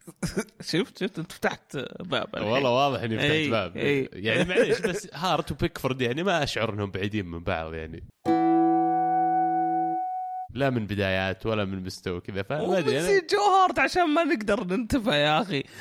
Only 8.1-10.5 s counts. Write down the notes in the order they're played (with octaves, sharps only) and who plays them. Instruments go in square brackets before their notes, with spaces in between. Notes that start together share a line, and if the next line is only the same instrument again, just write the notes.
[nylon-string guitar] E3 E4 [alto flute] F#5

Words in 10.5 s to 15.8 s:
لا من بدايات ولا من مستوى كذا فما أدري أنا- وبنزيد جوهرت عشان ما نقدر ننتفع يا أخي.